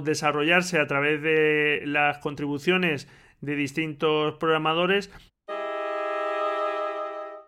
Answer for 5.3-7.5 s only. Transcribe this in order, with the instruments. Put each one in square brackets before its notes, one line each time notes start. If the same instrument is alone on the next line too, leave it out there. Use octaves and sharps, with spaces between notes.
[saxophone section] E4 G4 G#4 D#5